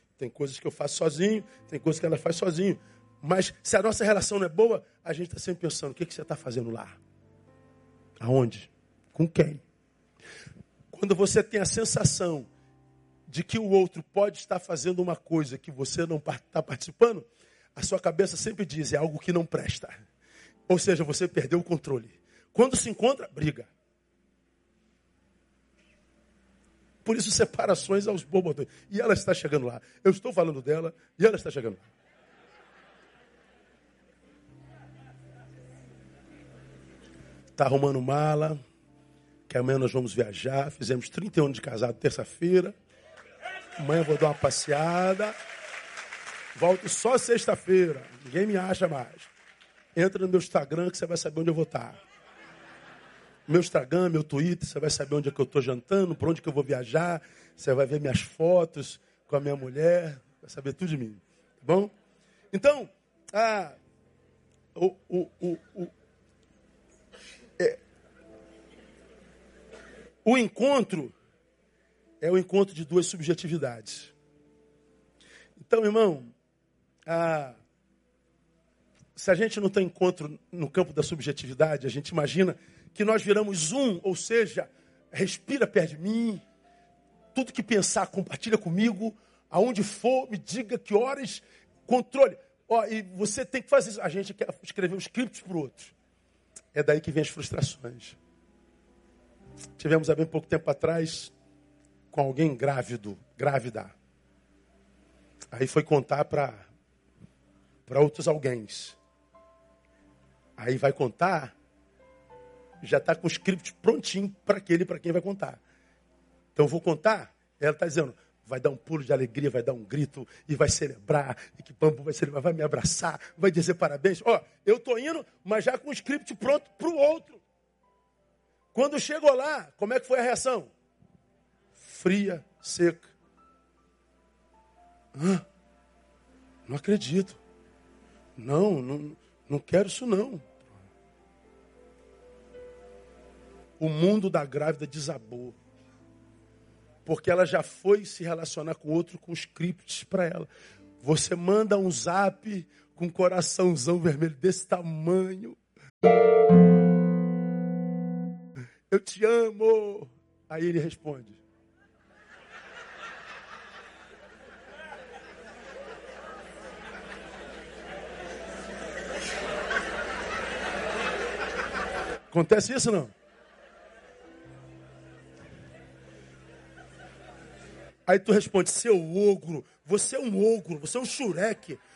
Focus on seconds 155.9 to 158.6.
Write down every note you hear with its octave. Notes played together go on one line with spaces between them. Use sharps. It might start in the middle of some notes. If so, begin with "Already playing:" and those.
A4 A#4 D5 E5 F5
F3 B3